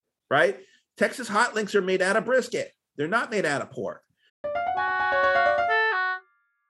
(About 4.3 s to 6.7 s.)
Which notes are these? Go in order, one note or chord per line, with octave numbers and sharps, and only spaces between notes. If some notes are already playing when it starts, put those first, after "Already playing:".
D5
F5
F#5
F#4 G#5
G#5
G#5
C#5
C#5
F5
D5
F5
A4
F#4